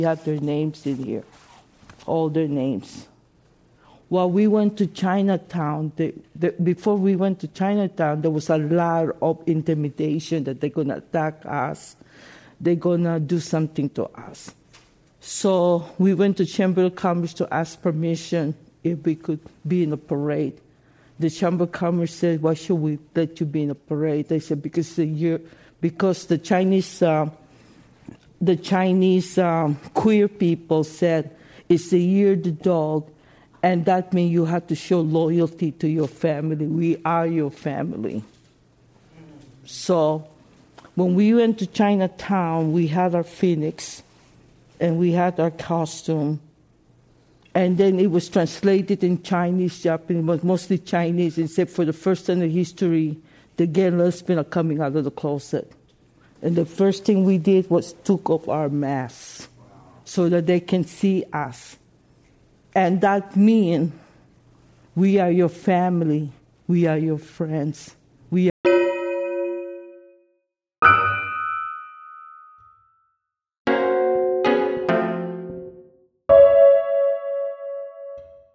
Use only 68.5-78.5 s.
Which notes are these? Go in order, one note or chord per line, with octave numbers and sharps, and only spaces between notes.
F4 C#5 D#7
D#6 E6 F#6 D7
A#3 C#4 F#4 C5
B3 C#4 G#4
F3 A3 C4
C#5 E5